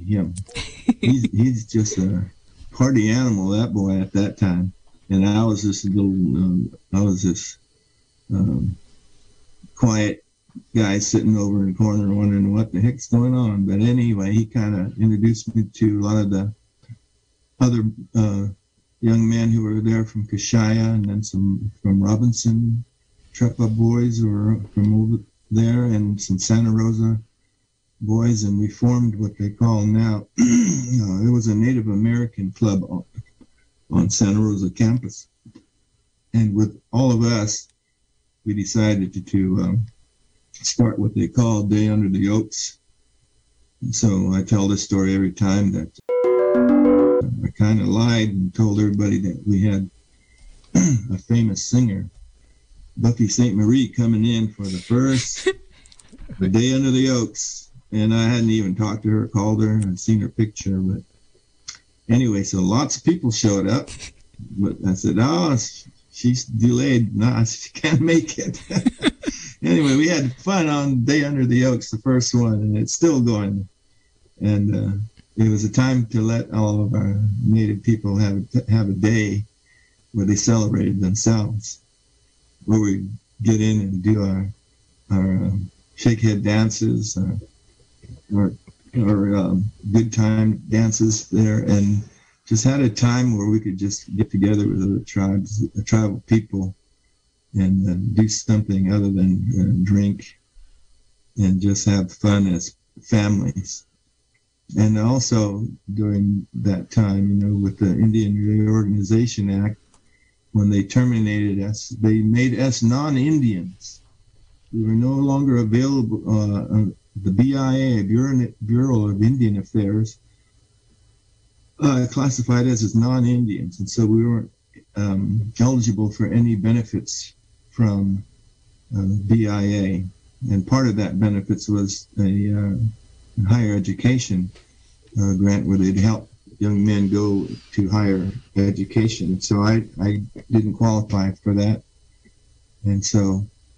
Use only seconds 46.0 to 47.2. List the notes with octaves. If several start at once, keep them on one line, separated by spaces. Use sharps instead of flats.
B4
F#4
D5
B3
D4
B4
F#4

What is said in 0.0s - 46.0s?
Him. he's he's just a party animal. That boy at that time, and I was this little. Um, I was this um, quiet guy sitting over in the corner wondering what the heck's going on. But anyway, he kind of introduced me to a lot of the other uh, young men who were there from Kashaya and then some from Robinson, Trepa boys who were from over there and some Santa Rosa boys. And we formed what they call now, uh, it was a Native American club on, on Santa Rosa campus. And with all of us, we decided to, to um, start what they call Day Under the Oaks. And so I tell this story every time that